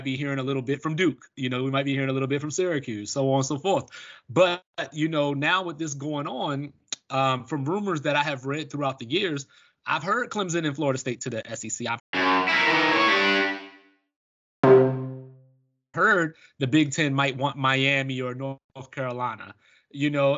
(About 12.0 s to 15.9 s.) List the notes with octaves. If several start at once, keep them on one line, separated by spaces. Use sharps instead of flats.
F#2
E4 A#4
D#3 E3
A2 C#5
D4 G4
C3